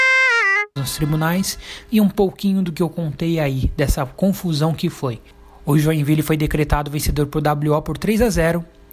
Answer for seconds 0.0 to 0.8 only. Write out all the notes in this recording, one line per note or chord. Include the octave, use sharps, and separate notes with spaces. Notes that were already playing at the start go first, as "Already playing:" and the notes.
Already playing: C5
A#4
G4
G#4